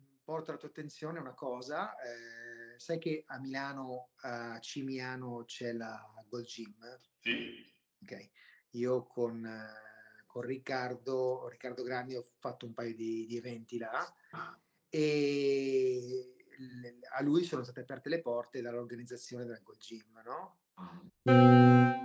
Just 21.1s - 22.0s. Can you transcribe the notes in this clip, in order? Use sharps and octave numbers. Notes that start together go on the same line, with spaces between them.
B2 C4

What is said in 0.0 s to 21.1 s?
porto alla tua attenzione una cosa, eh, sai che a Milano, a Cimiano c'è la Gold Gym? Sì. Ok, io con, eh, con Riccardo, Riccardo Grandi ho fatto un paio di, di eventi là e a lui sono state aperte le porte dall'organizzazione della Gold Gym, no?